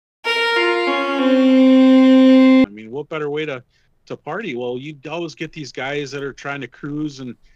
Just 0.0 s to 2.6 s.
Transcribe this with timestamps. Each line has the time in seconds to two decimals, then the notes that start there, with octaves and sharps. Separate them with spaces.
0.25 A#4
0.57 F4
0.87 C#4
1.18 C4